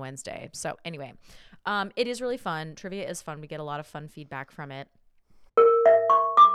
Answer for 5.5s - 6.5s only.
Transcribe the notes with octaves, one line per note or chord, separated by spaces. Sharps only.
A#4
E5
C#6
D6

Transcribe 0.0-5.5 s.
Wednesday. So anyway, um, it is really fun. Trivia is fun. We get a lot of fun feedback from it,